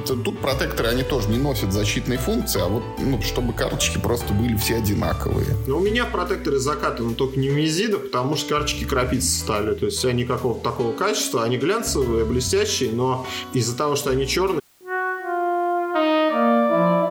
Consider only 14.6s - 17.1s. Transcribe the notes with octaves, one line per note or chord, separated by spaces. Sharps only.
F#4
F4
D#4
A#3 D5
F3 E4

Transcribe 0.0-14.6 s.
Тут протекторы, они тоже не носят защитной функции, а вот, ну, чтобы карточки просто были все одинаковые. Но у меня протекторы закатаны только не Мизида, потому что карточки крапиться стали. То есть они какого-то такого качества, они глянцевые, блестящие, но из-за того, что они черные,